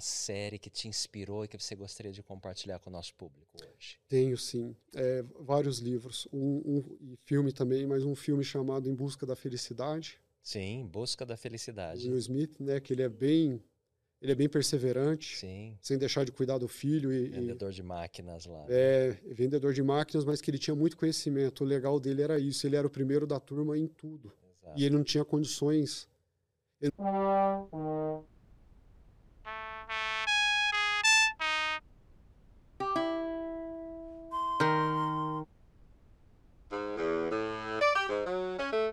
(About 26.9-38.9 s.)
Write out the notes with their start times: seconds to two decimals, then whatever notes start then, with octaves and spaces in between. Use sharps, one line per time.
27.00 G3
27.73 D#3
29.46 A3
29.88 A3
30.27 G#5
30.72 G#4
31.04 A5
31.40 D#4
32.80 G4
32.96 E4
34.32 C6
34.60 D#3 A#4
36.71 G#2
36.97 E2
37.31 A2
37.81 D5
37.95 G4
38.10 G#2
38.27 F#3
38.59 C#4
38.72 A3